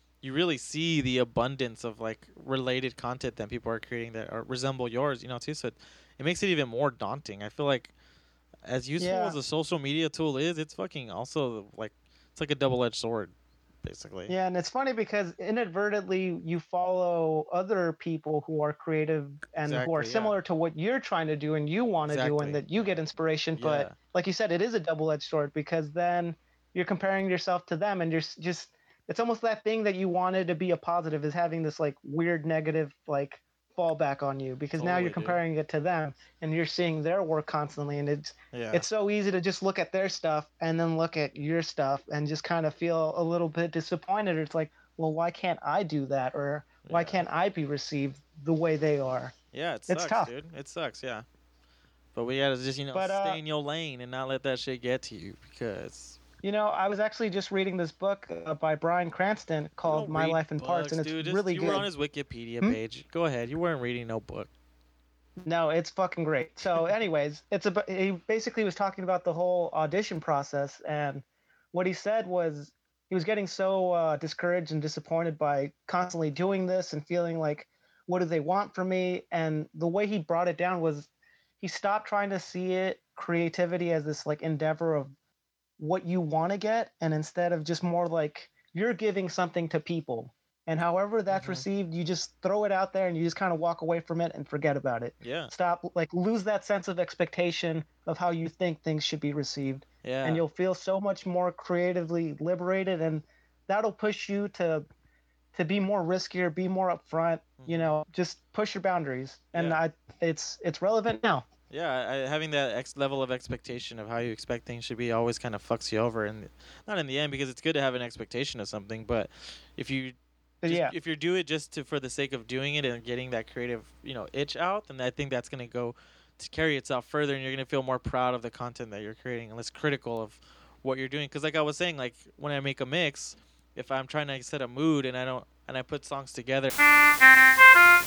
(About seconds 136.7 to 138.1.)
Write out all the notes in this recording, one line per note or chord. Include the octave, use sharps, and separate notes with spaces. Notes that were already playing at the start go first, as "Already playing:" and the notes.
D4
C4
C4
C5
F4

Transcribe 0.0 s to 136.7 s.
you really see the abundance of like related content that people are creating that are, resemble yours you know too so it, it makes it even more daunting i feel like as useful Yeah. as a social media tool is it's fucking also like it's like a double-edged sword basically Yeah, and it's funny because inadvertently you follow other people who are creative and who Exactly, are yeah. similar to what you're trying to do and you want to do and that you get inspiration. Yeah. But like you said, it is a double edged sword because then you're comparing yourself to them and you're just, it's almost that thing that you wanted to be a positive is having this like weird negative like fallback on you because now you're dude. comparing it to them and you're seeing their work constantly and it's yeah it's so easy to just look at their stuff and then look at your stuff and just kind of feel a little bit disappointed. Or it's like, well, why can't I do that? Or why Yeah. can't I be received the way they are? Yeah, it It's sucks, tough. dude. It sucks, yeah. But we gotta just, you know, But, uh, stay in your lane and not let that shit get to you because You know, I was actually just reading this book uh, by Bryan Cranston called My Life in Parts, and it's dude. Really you good. were on his Wikipedia Hmm? page. Go ahead. You weren't reading no book. No, it's fucking great. So, anyways, it's a he basically was talking about the whole audition process, and what he said was he was getting so uh, discouraged and disappointed by constantly doing this and feeling like, what do they want from me? And the way he brought it down was he stopped trying to see it creativity as this like endeavor of what you want to get, and instead of just more like you're giving something to people. And however that's Mhm. received, you just throw it out there and you just kind of walk away from it and forget about it Yeah. stop like lose that sense of expectation of how you think things should be received Yeah. and you'll feel so much more creatively liberated and that'll push you to to be more riskier, be more upfront. You Mhm. know, just push your boundaries, and Yeah. I, it's it's relevant now. Yeah, I, having that ex- level of expectation of how you expect things should be always kind of fucks you over, and not in the end because it's good to have an expectation of something, but if you just- yeah, if you do it just to for the sake of doing it and getting that creative you know itch out, then I think that's going to go to carry itself further, and you're going to feel more proud of the content that you're creating and less critical of what you're doing. Because like I was saying, like when I make a mix, if I'm trying to set a mood and I don't and I put songs together